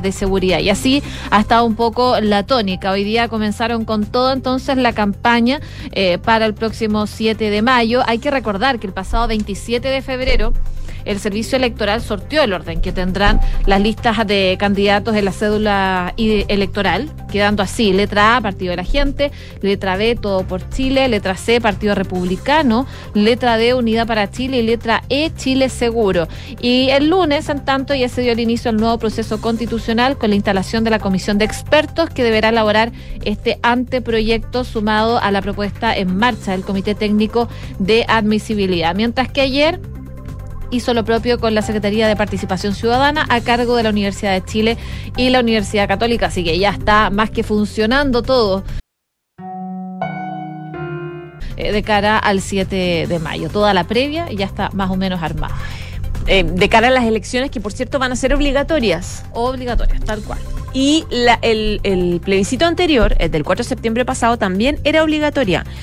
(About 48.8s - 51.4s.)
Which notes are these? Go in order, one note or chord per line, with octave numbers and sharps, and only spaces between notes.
F#3
D#3 F#5
D2 F4